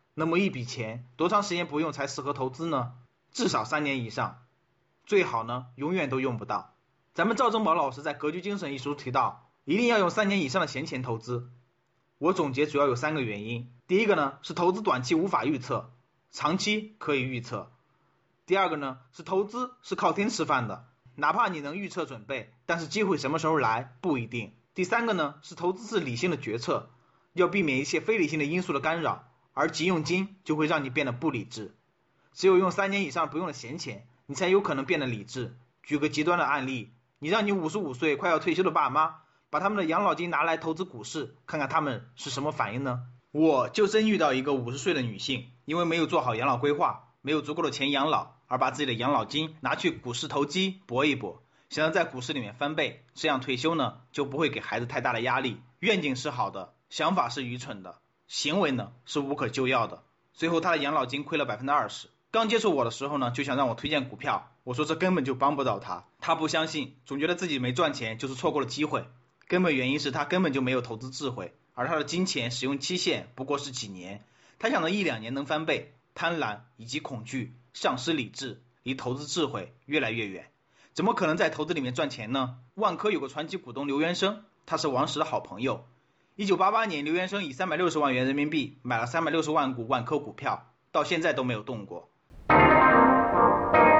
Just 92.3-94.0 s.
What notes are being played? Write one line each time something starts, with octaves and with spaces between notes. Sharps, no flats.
D#2 D3 A3 C4 D#4 D#5
F4 F5
D#4 D#5
C4 C5
G2 F3 A#3
G2 F3 A#3
G2 F3 A#3 D#4 D#5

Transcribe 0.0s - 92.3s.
那么一笔钱多长时间不用才适合投资呢？至少三年以上，最好呢永远都用不到。咱们赵正宝老师在《格局精神》一书提到，一定要用三年以上的闲钱投资。我总结主要有三个原因：第一个呢是投资短期无法预测，长期可以预测；第二个呢是投资是靠天吃饭的，哪怕你能预测准备，但是机会什么时候来不一定；第三个呢是投资是理性的决策，要避免一些非理性的因素的干扰，而急用金就会让你变得不理智。只有用三年以上不用的闲钱，你才有可能变得理智。举个极端的案例，你让你五十五岁快要退休的爸妈。把他们的养老金拿来投资股市，看看他们是什么反应呢？我就真遇到一个五十岁的女性，因为没有做好养老规划，没有足够的钱养老，而把自己的养老金拿去股市投机搏一搏，想要在股市里面翻倍，这样退休呢就不会给孩子太大的压力。愿景是好的，想法是愚蠢的，行为呢是无可救药的。最后她的养老金亏了百分之二十。刚接触我的时候呢，就想让我推荐股票，我说这根本就帮不到她，她不相信，总觉得自己没赚钱就是错过了机会。根本原因是他根本就没有投资智慧，而他的金钱使用期限不过是几年，他想着一两年能翻倍，贪婪以及恐惧，丧失理智，离投资智慧越来越远，怎么可能在投资里面赚钱呢？万科有个传奇股东刘元生，他是王石的好朋友。一九八八年，刘元生以三百六十万元人民币买了三百六十万股万科股票，到现在都没有动过。